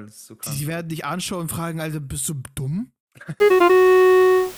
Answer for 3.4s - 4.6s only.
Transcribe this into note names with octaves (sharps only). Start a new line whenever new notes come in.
G#4
F#4
F4
F#4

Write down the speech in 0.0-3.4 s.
Das ist so krank. Die werden dich anschauen und fragen, Alter, bist du dumm?